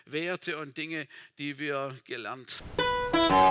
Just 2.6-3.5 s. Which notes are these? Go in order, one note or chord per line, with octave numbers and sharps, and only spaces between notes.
B4
E4
F#2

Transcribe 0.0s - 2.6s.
Werte und Dinge, die wir gelernt